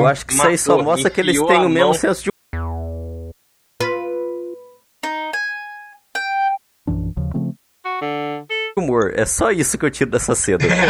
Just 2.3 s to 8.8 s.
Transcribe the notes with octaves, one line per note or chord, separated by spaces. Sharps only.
E2
F4 B4
D#4
G#5
G5
A#1 F#2 E3 D4
D#2 C#3 F3
C#3 F3 A3 C4
F#4
D3
A4